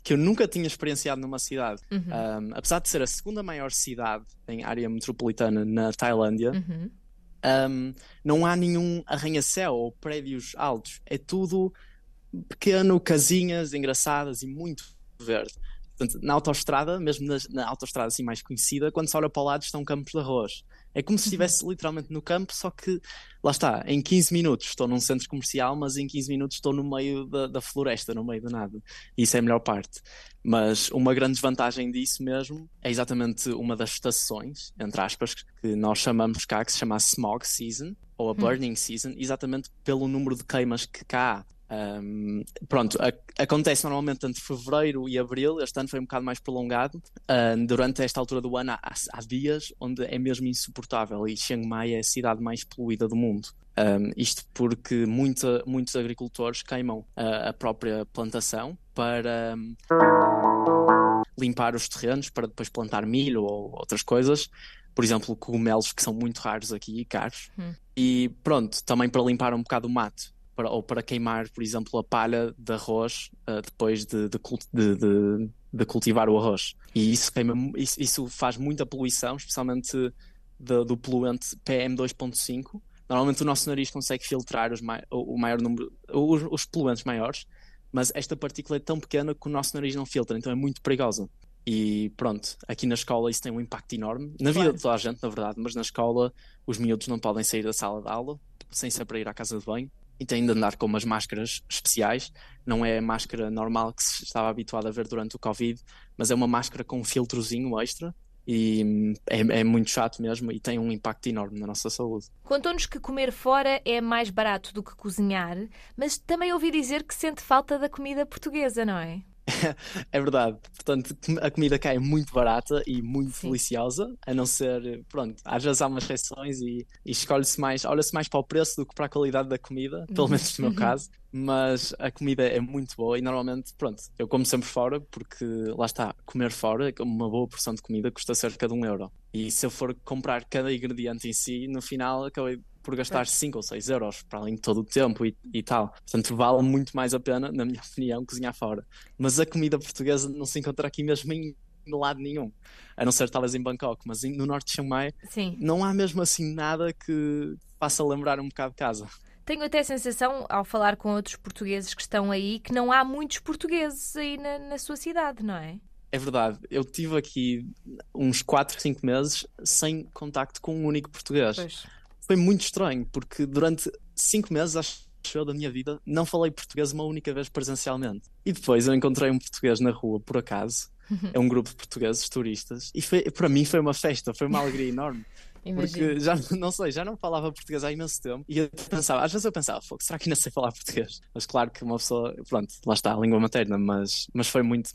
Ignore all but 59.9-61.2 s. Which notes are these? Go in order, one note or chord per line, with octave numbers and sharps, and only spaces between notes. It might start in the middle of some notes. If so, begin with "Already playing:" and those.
Already playing: E3
A2 D#4
A3
A2
E3
A2